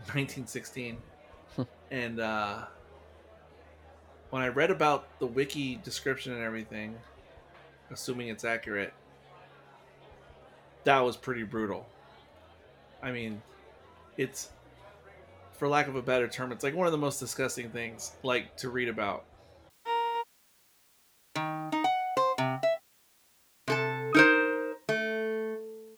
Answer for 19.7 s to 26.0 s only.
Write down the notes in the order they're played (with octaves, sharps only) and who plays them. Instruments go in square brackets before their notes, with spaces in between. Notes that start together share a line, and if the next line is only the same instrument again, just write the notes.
[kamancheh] A#4
[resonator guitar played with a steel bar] D#3
D#4
F#5
C5
C3
E5
C3 A4 A5
D#4 A#4 C5
A3